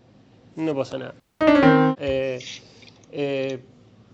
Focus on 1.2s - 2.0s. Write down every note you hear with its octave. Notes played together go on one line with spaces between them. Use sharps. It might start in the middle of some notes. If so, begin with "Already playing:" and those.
D#4
D4
C#4
D#3 C4